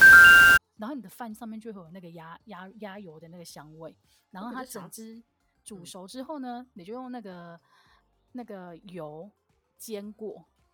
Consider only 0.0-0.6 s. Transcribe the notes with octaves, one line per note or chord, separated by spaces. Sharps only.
G6
F6
F7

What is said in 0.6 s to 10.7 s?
然后你的饭上面就会有那个鸭鸭鸭油的那个香味，然后它整只煮熟之后呢，嗯、你就用那个那个油煎过，